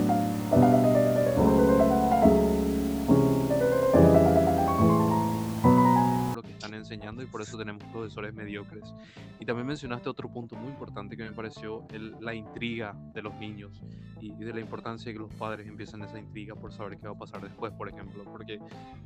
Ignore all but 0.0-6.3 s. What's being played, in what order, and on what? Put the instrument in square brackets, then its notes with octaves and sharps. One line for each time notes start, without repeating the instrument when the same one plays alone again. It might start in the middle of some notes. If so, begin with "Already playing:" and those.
Already playing: [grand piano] A2 F#3 B3 D4
F5
B2 G3 B3 D4 E5
F5
E5
D#5
D5
D#5
D5
C#5
C#2 C#3 F#3 A3 C5
C5
B4
C5
E5
F#5
F#5
F5
C#2 C#3 F#3 A3 E5
C3 E3 G#3 C#4
D5
B4
C5
C5
F2 C#3 E3 G3 D5
D#5
E5
F5
E5
F5
G5
C#6
A2 E3 G#3 C#6
C6
A5
A#5
B2 F#3 B3 B5
B5
A#5
G#5